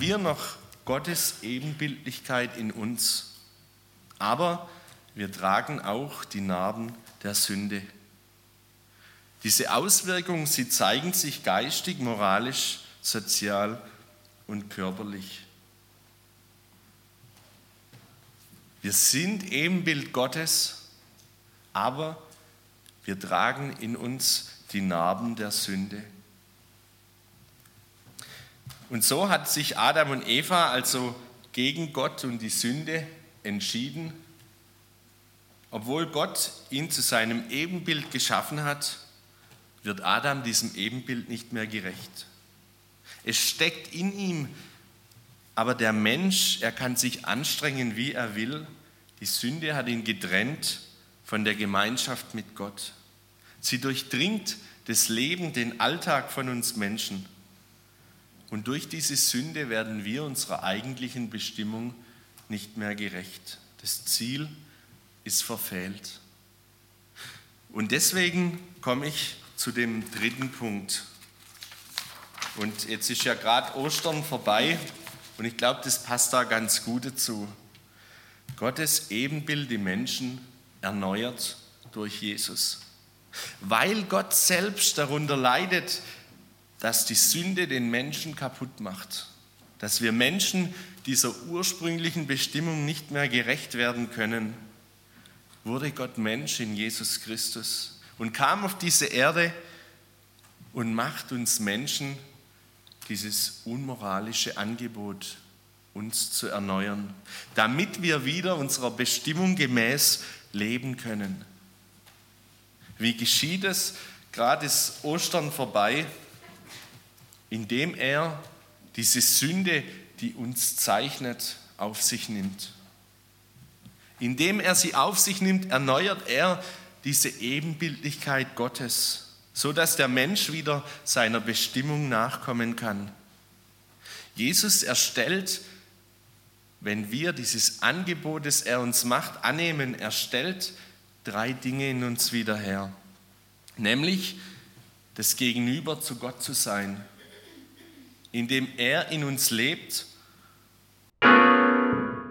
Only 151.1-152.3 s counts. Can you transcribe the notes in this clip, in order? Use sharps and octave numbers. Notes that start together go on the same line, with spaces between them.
A3 B3 C#4 F4 G#4 A#4